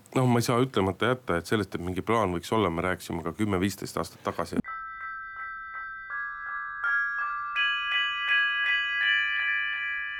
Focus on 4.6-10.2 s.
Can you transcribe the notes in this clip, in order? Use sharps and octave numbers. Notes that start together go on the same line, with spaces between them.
E6 G6 B6
E6 G6 B6
E6 G6 B6
E6 G6 B6
D6 F6 G#6
D6 F6 G#6
D6 F6 G#6
D6 F6 G#6
G#6 B6 D#7 F#7
G#6 B6 D#7 F#7
G#6 B6 D#7 F#7
G#6 B6 D#7 F#7
A6 D7 F#7
A6 D7 F#7
A6 D7 F#7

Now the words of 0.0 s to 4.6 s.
noh, ma ei saa ütlemata jätta, et sellest, et mingi plaan võiks olla, me rääkisime ka kümme-viisteist aastat tagasi.